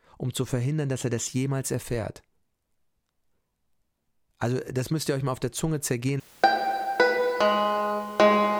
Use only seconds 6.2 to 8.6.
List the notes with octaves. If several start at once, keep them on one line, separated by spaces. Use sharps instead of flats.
G5
B4
G#3
G#3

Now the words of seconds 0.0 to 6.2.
um zu verhindern, dass er das jemals erfährt. Also das müsst ihr euch mal auf der Zunge zergehen